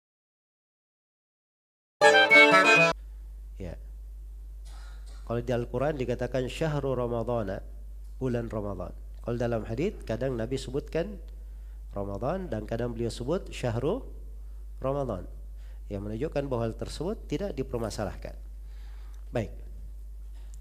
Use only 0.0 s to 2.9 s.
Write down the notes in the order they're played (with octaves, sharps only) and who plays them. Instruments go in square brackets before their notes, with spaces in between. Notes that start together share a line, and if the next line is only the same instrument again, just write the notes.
[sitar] G#2 A4 D5 [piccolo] G#5
[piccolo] G5
[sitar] A3 D4 [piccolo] C#7
[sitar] F#3 [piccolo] E5
[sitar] A3 A#3 F4 [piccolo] D#7
[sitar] E3 E4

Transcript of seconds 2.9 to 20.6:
Ya. Kalau di Al-Quran dikatakan syahrul Ramadhan, bulan Ramadan. Kalau dalam hadis kadang Nabi sebutkan Ramadan dan kadang beliau sebut syahrul Ramadan. Yang menunjukkan bahwa hal tersebut tidak dipermasalahkan. Baik.